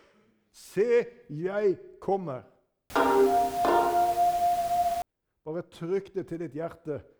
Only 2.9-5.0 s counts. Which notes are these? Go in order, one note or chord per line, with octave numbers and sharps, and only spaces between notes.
C4 D4 G4 A#4
F5
F4 A#4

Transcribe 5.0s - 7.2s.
Bare trykk det til ditt hjerte